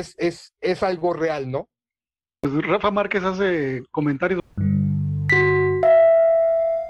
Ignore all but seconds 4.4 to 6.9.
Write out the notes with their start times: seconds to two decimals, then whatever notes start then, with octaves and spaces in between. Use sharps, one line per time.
4.58 G2 D3
5.30 F#4 B6
5.83 E5 F5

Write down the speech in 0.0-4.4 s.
es, es, es algo real, ¿no? Pues Rafa Márquez hace comentarios